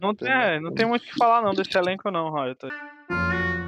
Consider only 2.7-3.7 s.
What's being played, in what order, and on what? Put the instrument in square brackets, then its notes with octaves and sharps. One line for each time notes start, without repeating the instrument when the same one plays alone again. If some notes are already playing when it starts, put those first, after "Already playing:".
Already playing: [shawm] D4
[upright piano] F#1 F2 F3 [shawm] F4
[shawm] F#4